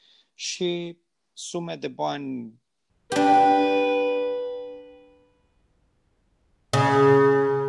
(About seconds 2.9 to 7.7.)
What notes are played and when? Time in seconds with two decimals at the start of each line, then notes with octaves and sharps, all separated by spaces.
3.12 D4 G4 B4
6.73 C#3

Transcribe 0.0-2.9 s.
și sume de bani